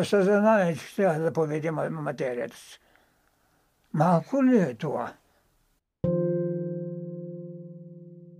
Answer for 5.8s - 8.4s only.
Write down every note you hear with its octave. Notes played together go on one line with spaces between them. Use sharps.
D#3 F3 C5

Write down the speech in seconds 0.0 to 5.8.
в съзнанието, че трябва да поведем материята си? Малко ли е това?